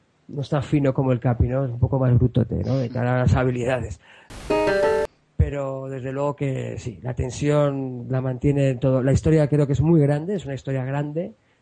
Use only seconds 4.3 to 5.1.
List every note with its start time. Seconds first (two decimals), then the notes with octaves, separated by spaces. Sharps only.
4.50 D#4 G#4
4.67 G3
4.83 G3 A4